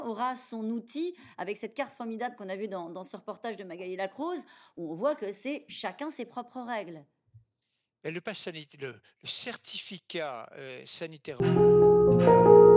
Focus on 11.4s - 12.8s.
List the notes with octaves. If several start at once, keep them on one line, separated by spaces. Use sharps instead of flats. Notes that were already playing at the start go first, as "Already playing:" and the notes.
Already playing: C3 F3 G4
G#4
G#4
A#2 F3 C5
A#4
G#4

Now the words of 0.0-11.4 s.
aura son outil avec cette carte formidable qu'on a vue dans, ce reportage de Magali Lacrose, on voit que c'est chacun ses propres règles. Le, certificat euh, sanitaire